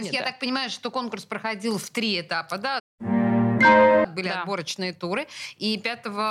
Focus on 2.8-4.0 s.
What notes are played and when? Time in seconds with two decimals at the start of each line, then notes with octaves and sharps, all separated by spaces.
3.03 A#2 G3 A#3
3.61 A3 D#4 C5 A#5 G6 C7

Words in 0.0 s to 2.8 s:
Уже. То есть да. я так понимаю, что конкурс проходил в три этапа, да?